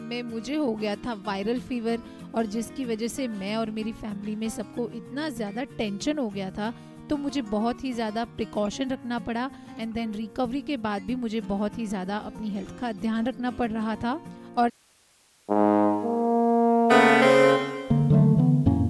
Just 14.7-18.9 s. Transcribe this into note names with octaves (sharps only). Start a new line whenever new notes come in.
G#2
A#3
C#3 A3 B3
C#3 C4
D3 A#3
D3 D#3 F#3 A3
D3 E3 B3
F2 A2 A#3 C#4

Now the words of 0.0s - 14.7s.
में मुझे हो गया था वायरल फीवर और जिसकी वजह से मैं और मेरी फैमिली में सबको इतना ज़्यादा टेंशन हो गया था तो मुझे बहुत ही ज़्यादा प्रिकॉशन रखना पड़ा एंड देन रिकवरी के बाद भी मुझे बहुत ही ज़्यादा अपनी हेल्थ का ध्यान रखना पड़ रहा था। और